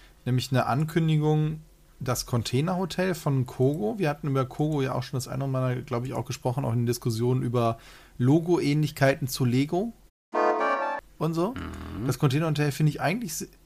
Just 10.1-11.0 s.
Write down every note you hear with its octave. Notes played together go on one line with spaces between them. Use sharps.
A3 B3 D#4 F4
C#4 C#5 D5 G5
A5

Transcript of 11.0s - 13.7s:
und so. Mhm. Das Containerhotel finde ich eigentlich,